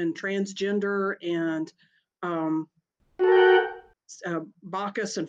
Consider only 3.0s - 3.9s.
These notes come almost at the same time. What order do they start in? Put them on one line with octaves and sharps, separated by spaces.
F#4 A4 A#4 G5 F#5